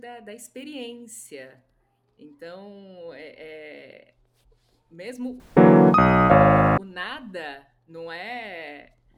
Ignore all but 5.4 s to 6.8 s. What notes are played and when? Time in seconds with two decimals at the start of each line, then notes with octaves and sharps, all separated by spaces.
5.56 D3 E3 F#3 A#3
5.94 B1 D#6
6.30 G#1 C#5 F5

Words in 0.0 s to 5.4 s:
da, da experiência. Então, é, é, mesmo